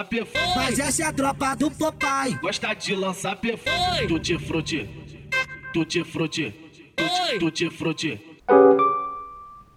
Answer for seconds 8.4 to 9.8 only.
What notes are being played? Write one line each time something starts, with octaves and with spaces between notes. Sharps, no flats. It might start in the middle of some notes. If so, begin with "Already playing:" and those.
C#4 G4 G#4 B4 F#5
D6